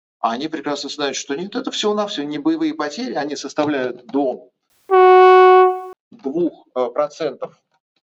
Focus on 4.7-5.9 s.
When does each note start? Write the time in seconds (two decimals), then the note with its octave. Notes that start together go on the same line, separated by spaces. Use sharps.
4.92 F#4